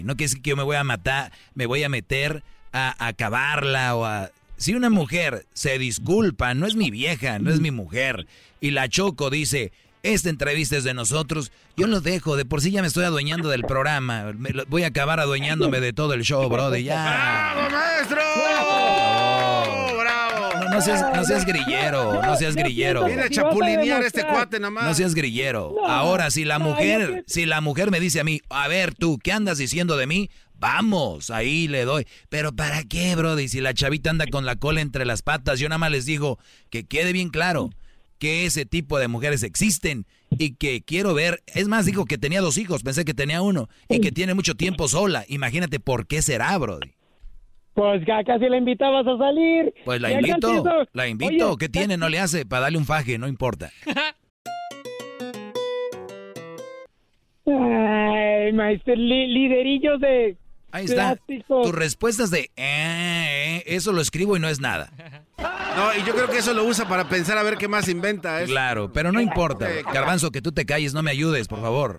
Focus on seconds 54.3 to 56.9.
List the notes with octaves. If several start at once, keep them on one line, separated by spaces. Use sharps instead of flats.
F5
C#4
B4
C#4
B3
G#3
B4
F#2
G3
E3
C5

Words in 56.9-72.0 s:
Ay, maestro, li- liderillos de, Ahí está. Tus respuestas de eh, eh, eso lo escribo y no es nada. No, y yo creo que eso lo usa para pensar a ver qué más inventa. ¿eh? Claro, pero no importa. Garbanzo, que tú te calles, no me ayudes, por favor.